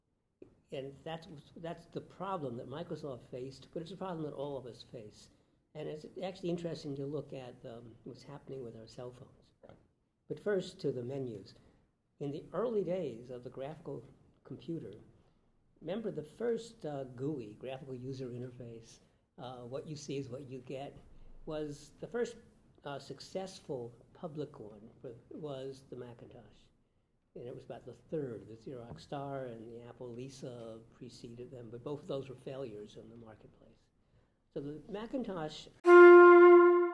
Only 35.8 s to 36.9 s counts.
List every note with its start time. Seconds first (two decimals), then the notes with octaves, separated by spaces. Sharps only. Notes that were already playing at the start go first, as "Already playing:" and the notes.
35.85 F4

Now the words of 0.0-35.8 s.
And that's, that's the problem that Microsoft faced, but it's a problem that all of us face. And it's actually interesting to look at um, what's happening with our cell phones. But first, to the menus. In the early days of the graphical computer, remember the first uh, GUI, graphical user interface, uh, what you see is what you get, was the first uh, successful public one for, was the Macintosh. And it was about the third. The Xerox Star and the Apple Lisa preceded them, but both of those were failures in the marketplace. So the Macintosh